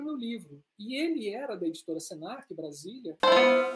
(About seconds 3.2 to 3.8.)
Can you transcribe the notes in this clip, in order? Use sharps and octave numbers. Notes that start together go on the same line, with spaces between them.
B3 E4 F4 C5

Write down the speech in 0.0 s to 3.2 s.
meu livro. E ele era da editora Senac, Brasília,